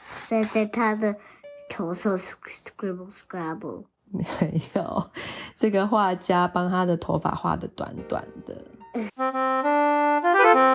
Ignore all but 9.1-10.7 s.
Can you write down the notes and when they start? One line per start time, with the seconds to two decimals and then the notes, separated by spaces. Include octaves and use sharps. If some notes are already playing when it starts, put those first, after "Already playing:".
9.19 C4
9.33 C4
9.63 D4
10.24 F4
10.34 G4
10.39 B4
10.43 F4 A4
10.54 C4